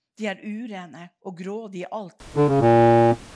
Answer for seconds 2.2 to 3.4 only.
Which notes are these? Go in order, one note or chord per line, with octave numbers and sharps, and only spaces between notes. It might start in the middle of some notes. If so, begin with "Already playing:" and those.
D3
C#3
A#2